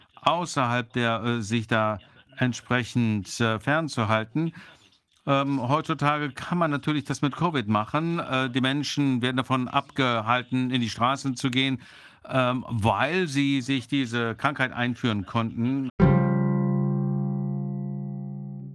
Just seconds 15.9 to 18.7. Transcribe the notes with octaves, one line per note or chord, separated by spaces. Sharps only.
C#3 F3 G3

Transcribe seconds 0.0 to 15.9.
außerhalb der äh, sich da entsprechend fernzuhalten? Ähm, heutzutage kann man natürlich das mit Covid machen. Äh, die Menschen werden davon abgehalten, in die Straßen zu gehen, ähm, weil sie sich diese Krankheit einführen konnten.